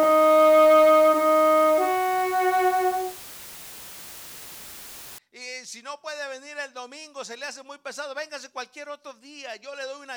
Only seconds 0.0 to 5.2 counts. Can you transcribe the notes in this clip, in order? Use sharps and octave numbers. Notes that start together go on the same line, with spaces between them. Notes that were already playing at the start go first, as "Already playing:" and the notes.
Already playing: D#4
D#4
F#4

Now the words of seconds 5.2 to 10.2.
Y si no puede venir el domingo, se le hace muy pesado, véngase cualquier otro día. Yo le doy una